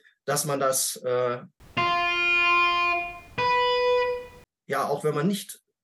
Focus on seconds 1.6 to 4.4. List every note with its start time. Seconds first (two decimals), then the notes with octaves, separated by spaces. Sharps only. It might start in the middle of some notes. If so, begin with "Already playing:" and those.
1.77 F4
3.38 B4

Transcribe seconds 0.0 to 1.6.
dass man das, äh,